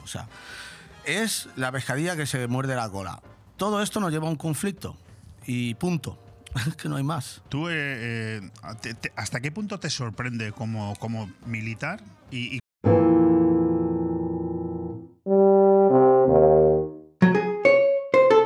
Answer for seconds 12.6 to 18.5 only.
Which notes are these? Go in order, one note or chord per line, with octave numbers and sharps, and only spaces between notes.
F2 A#2 D#3 E3
G3
C3
D#2
F#3
G#4
C#5
C5
A4